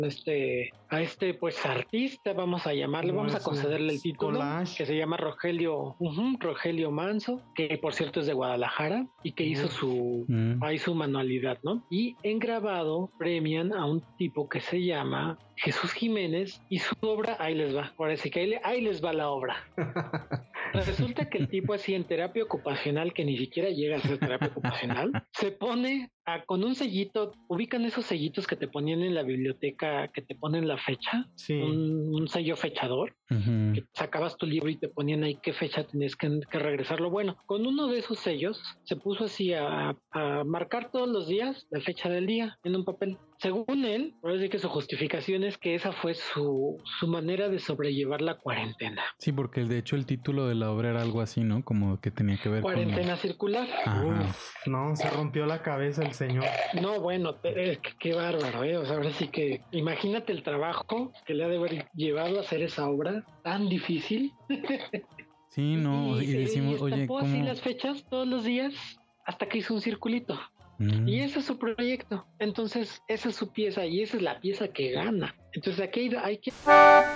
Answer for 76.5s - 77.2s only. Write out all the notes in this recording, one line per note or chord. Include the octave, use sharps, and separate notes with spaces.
D4 G4 D5 F#5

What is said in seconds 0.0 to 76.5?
a este, a este pues artista, vamos a llamarle, vamos a concederle el título, que se llama Rogelio, Rogelio Manso, que por cierto es de Guadalajara y que hizo su, mm. ahí su manualidad, ¿no? Y en grabado premian a un tipo que se llama Jesús Jiménez y su obra, ahí les va, ahora que ahí, les va la obra. Resulta que el tipo así en terapia ocupacional, que ni siquiera llega a ser terapia ocupacional, se pone ah, con un sellito, ubican esos sellitos que te ponían en la biblioteca, que te ponen la fecha, Sí. un, un sello fechador, Ujú. que sacabas tu libro y te ponían ahí qué fecha tenías que, que regresarlo. Bueno, con uno de esos sellos se puso así a, a marcar todos los días la fecha del día en un papel. Según él, ahora sí que su justificación es que esa fue su, su manera de sobrellevar la cuarentena. Sí, porque de hecho el título de la obra era algo así, ¿no? Como que tenía que ver Cuarentena circular. con... Ajá. Uf, no, se rompió la cabeza el señor. No, bueno, eh, qué- qué bárbaro, ¿eh? O sea, ahora sí que imagínate el trabajo que le ha de haber llevado a hacer esa obra tan difícil. Sí, no, y, se- decimos, oye, estampó así ¿cómo? las fechas todos los días hasta que hizo un circulito. Mm. Y ese es su proyecto. Entonces, esa es su pieza y esa es la pieza que gana. Entonces, aquí hay, aquí